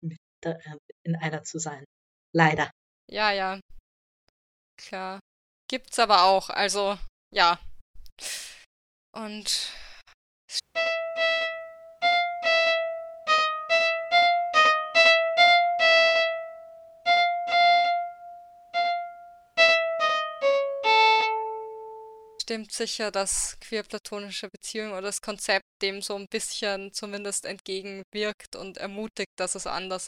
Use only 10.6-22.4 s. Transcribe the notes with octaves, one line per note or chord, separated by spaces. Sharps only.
E5
E5
F5
E5
D#5
E5
F5
D#5
E5
F5
E5
F5
F5
F5
E5
D#5
C#5
A4